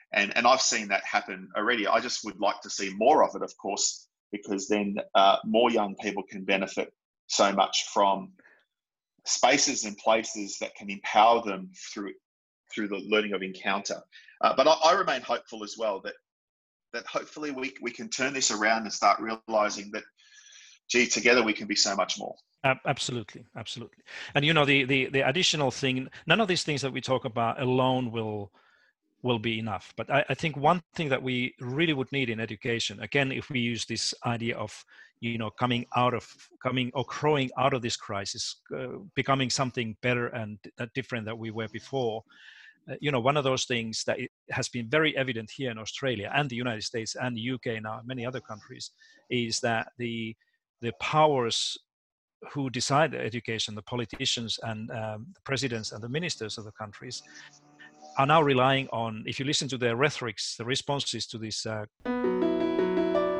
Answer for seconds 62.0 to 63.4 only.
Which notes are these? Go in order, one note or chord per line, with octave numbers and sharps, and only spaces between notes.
B3
F#3
E4
E4
F#3
E4
D5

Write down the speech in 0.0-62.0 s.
And, and I've seen that happen already. I just would like to see more of it, of course, because then uh, more young people can benefit so much from spaces and places that can empower them through through the learning of encounter. Uh, but I, I, remain hopeful as well that that hopefully we, we can turn this around and start realizing that gee, together we can be so much more. Absolutely, absolutely. And you know, the the the additional thing, none of these things that we talk about alone will will be enough. But I, I, think one thing that we really would need in education, again, if we use this idea of you know coming out of coming or growing out of this crisis, uh, becoming something better and uh, different that we were before. Uh, you know, one of those things that has been very evident here in Australia and the United States and the UK now, many other countries, is that the the powers who decide the education, the politicians and um, the presidents and the ministers of the countries, are now relying on, if you listen to their rhetorics, the responses to this uh,